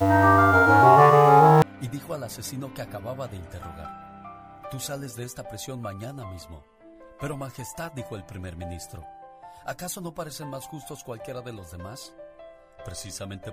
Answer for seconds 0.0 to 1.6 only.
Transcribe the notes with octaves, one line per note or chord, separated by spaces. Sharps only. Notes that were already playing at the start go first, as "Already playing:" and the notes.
Already playing: G2
D#4
G4
F5
F#2 A#4
G#2 C#4
C3 F#4
D3 D5
D3 G#4
C#4
D#3 E4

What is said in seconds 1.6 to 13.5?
y dijo al asesino que acababa de interrogar, Tú sales de esta prisión mañana mismo. Pero Majestad, dijo el primer ministro, ¿acaso no parecen más justos cualquiera de los demás? Precisamente